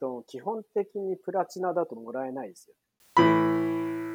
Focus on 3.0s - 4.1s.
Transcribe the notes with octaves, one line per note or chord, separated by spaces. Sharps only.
A2 E3 B5